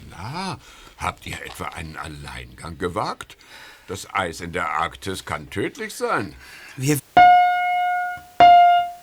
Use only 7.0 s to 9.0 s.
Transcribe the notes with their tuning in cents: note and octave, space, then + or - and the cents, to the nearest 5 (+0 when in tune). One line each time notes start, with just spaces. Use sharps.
F5 +45
F5 +10